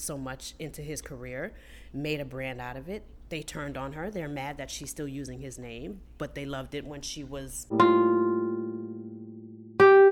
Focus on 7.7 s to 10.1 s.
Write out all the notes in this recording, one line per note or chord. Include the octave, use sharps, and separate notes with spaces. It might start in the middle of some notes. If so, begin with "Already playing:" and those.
Already playing: A2 G3 A#3
F4
G4